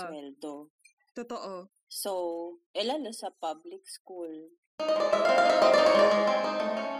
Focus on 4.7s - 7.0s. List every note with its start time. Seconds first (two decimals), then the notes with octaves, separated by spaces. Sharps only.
4.80 D#4
4.88 D#5
4.96 G#3 D5
5.13 G#3 E5
5.25 C4 F5
5.38 F5
5.45 D#4 E5
5.62 C4 D#5
5.74 D#4 D5
5.86 C#5
5.95 G#3 D5
6.11 G#3
6.27 C4
6.44 D#4
6.60 A3
6.77 C#4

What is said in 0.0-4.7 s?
sweldo. Totoo. So, eh, lalo sa public school.